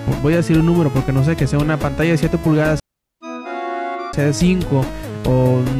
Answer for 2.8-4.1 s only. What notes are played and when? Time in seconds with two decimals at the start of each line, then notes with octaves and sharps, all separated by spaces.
3.22 B3 E4 D#6
3.45 C#4 F4 F#4 F5
3.99 D6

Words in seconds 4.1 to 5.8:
sea de 5, o